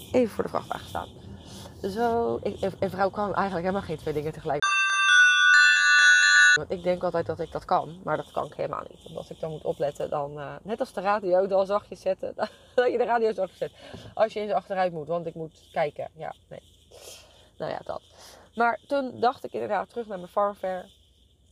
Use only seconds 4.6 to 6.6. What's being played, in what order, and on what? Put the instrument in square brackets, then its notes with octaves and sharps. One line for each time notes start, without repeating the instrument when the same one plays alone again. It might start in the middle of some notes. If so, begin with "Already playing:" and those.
[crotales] D6 G6
G6
F#6
D6 A6
G#6
F#6 G#6
A6
G#6